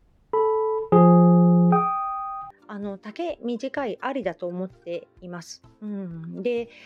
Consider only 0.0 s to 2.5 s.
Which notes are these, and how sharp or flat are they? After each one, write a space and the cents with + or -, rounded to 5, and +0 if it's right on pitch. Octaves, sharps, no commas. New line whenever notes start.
A4 -10 B5 +0
F3 +0 G#4 +0
G5 +0 D#6 +0